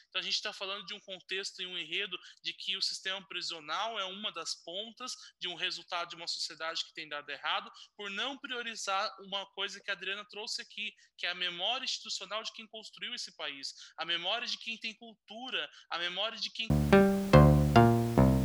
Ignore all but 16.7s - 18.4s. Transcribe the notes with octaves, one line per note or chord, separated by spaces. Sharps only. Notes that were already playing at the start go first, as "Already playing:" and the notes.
Already playing: D2
G3
D2 C5
A#2 F5
C2